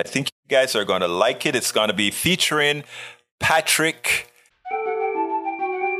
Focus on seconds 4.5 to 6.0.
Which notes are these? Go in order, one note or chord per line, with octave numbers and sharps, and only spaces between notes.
F#5
A4 G5
G4 F#5
G4 G5
E4 A5
A5
G5
F#4 G5
F#5
G4 G5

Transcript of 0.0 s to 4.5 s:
I think you guys are going to like it. It's going to be featuring Patrick.